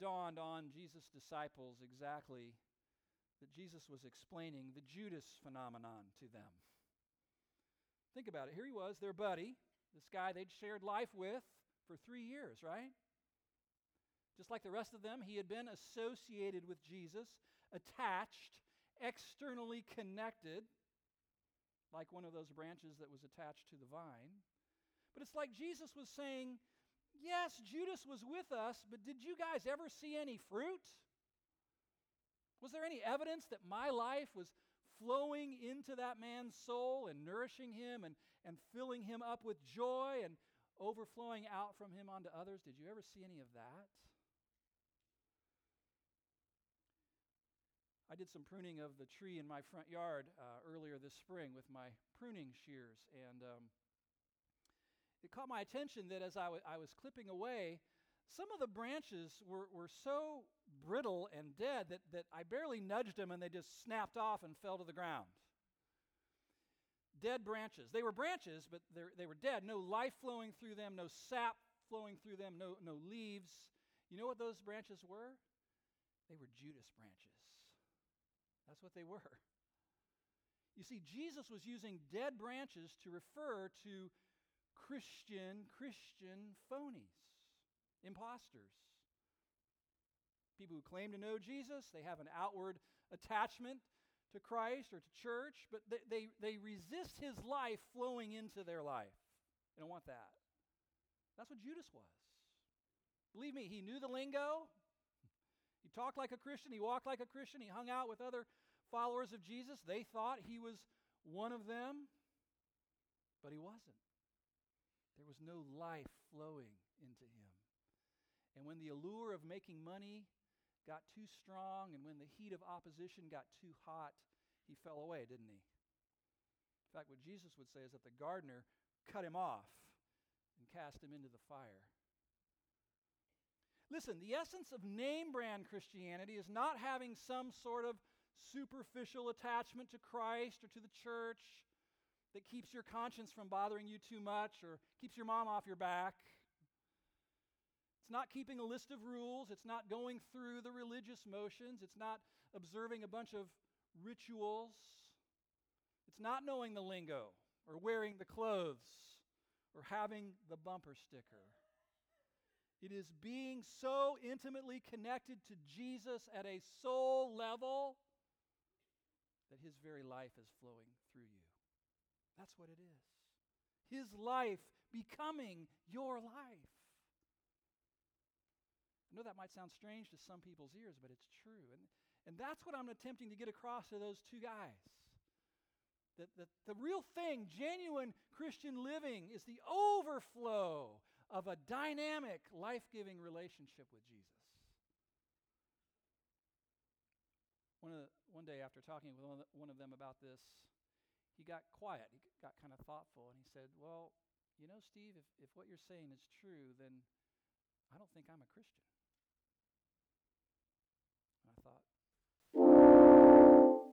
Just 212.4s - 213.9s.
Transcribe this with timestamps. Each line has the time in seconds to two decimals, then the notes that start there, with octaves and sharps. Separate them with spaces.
212.57 C4 D4 D#4 F4 A4